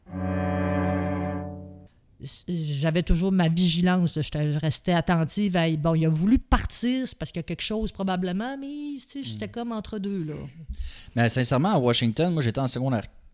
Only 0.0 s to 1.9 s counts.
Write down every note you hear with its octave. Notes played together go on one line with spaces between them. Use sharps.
F#2 D3